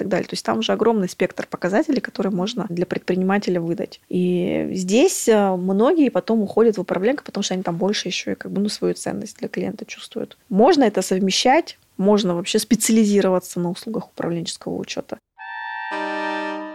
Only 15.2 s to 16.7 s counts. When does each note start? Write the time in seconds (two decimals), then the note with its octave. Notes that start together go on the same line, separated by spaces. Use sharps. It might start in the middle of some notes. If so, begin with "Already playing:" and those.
15.39 G5 A5 A#5
15.92 G3 D#4